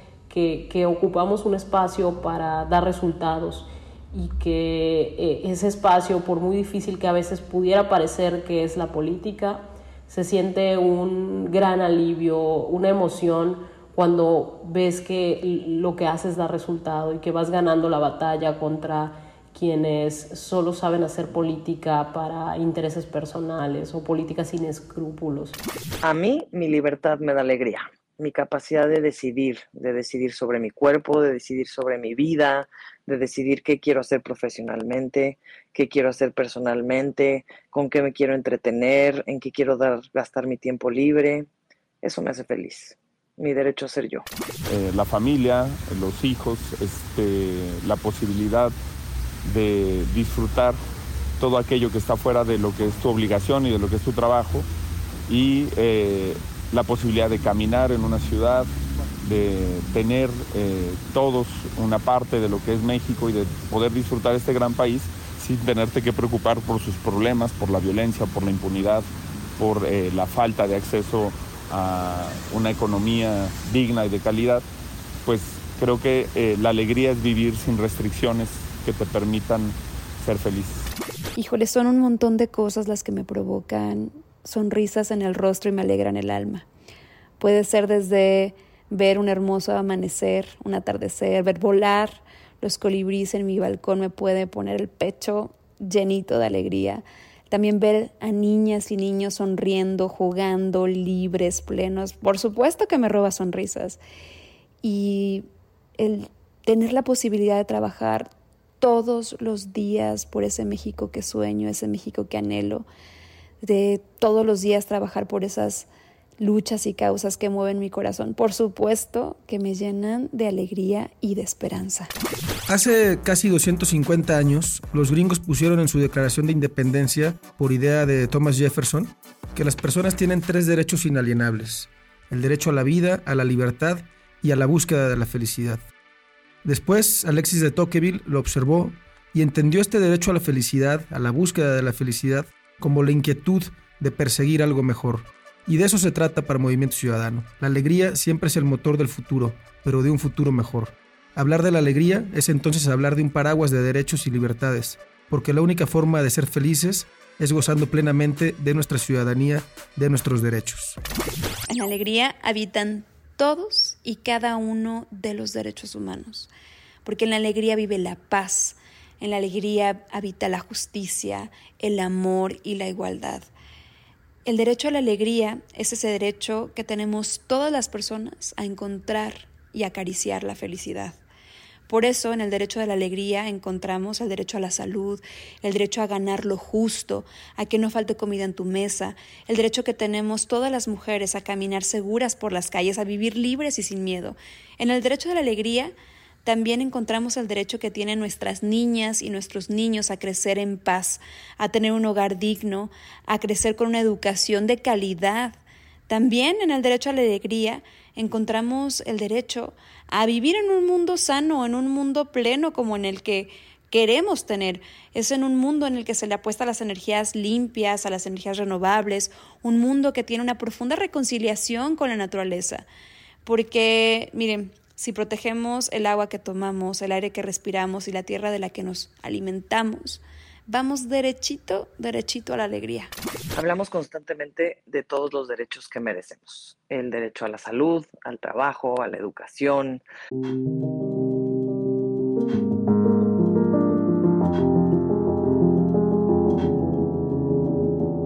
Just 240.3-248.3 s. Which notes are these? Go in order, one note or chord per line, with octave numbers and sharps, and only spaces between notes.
C3
C3
D#3
D#3
G3
C3
G3
C3
G3
C3
G3
C3
A#3
G#2
G#2
G#2
A#3
A#3
F3
A#3
D4
A#3
F3
F3
F2
C3
F3
F3
G#3
F2
C3
F3
F3
G#3
G#3
F2
E2
C#3
E3
E2
C#3
C#3
E2
E2
E2
E2